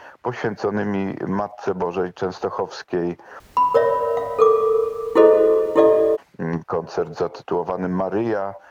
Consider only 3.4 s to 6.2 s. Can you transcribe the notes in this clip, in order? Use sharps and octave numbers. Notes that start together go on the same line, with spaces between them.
B5
A#4 C#5 D5 E5
F5
A4 A#4 D6
E4 F#4 G#4 A4 C5 D#5
E4 G4 A4 D5 D#5 F5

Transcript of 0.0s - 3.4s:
poświęconymi Matce Bożej Częstochowskiej.